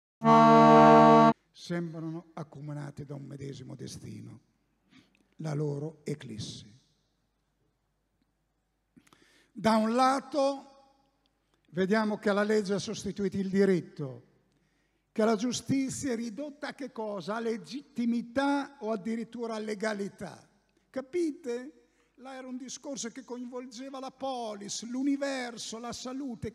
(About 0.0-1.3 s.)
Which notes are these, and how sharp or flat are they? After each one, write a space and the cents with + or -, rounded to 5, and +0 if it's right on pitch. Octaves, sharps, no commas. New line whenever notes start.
D#3 -30 A#3 -45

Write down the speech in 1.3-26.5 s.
sembrano accomunate da un medesimo destino, la loro eclissi. Da un lato vediamo che la legge ha sostituito il diritto, che la giustizia è ridotta a che cosa? A legittimità o addirittura a legalità. Capite? Là era un discorso che coinvolgeva la polis, l'universo, la salute.